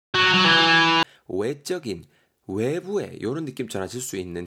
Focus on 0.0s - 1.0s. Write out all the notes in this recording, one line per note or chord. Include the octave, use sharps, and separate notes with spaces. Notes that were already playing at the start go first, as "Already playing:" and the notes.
F#3
F#3
E3